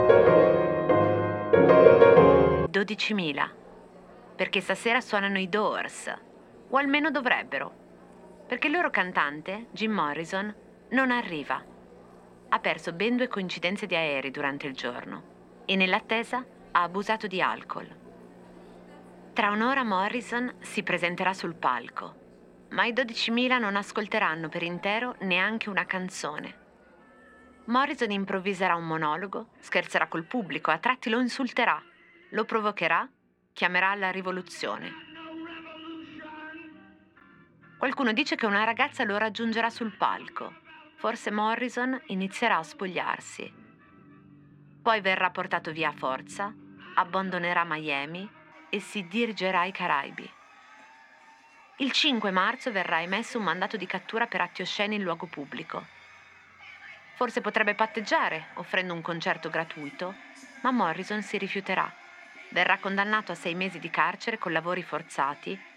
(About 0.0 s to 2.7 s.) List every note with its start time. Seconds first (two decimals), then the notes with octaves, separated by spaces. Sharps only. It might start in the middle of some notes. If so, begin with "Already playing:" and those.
Already playing: C2 A#2 F#3 F#4 C5 D#5
0.09 A#4 C#5
0.26 F2 D#3 F#3 C5 D#5
0.89 G#2 F3 C5 D#5
1.53 F2 C#3 F#3 A#4 C#5
1.69 C5 D#5
1.85 A#4 C#5
2.01 A#4 C#5
2.17 D#2 C#3 F#3 G#4 C5